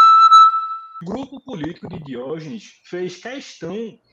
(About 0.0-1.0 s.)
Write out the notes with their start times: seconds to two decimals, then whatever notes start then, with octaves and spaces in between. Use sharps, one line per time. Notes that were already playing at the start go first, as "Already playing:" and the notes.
Already playing: E6
0.31 E6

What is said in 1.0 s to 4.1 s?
grupo político de Diógenes fez questão